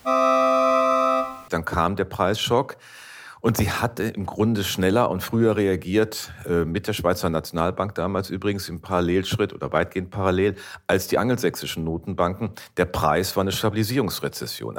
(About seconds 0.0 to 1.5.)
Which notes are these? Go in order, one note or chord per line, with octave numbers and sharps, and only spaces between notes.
C4 E5 D6 D#6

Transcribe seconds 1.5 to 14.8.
Dann kam der Preisschock. Und sie hatte im Grunde schneller und früher reagiert, äh, mit der Schweizer Nationalbank damals übrigens im Parallelschritt oder weitgehend parallel, als die angelsächsischen Notenbanken. Der Preis war eine Stabilisierungsrezession.